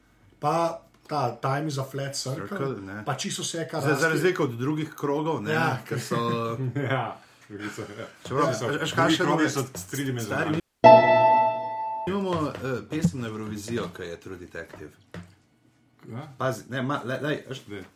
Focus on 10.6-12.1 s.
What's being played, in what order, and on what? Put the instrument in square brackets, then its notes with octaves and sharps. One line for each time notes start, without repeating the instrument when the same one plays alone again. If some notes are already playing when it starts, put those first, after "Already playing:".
[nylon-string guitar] E5 A5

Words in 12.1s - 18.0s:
imamo uh, pesem na Eurovizijo, ki je True Detective. Ja? Pazi, ne, ma, le, le, veš, Zdaj.